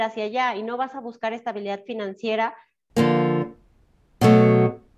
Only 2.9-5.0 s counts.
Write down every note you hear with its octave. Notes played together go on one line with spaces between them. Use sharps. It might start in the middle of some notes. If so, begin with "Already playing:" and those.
D3 F3 A#3
B2 F#3 A3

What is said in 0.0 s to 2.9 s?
hacia allá y no vas a buscar estabilidad financiera